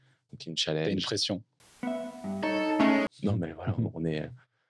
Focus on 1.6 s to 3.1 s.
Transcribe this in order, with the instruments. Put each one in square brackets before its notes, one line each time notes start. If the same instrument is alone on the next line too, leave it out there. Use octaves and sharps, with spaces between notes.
[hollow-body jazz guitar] B3 E5
G2
[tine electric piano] D#4 [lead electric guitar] A4 [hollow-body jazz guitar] C#5
[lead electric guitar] G#3 [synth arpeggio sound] A3 C#4